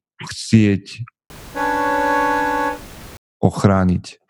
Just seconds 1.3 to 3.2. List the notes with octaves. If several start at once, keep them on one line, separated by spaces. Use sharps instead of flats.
C#4 D4 B4 C#5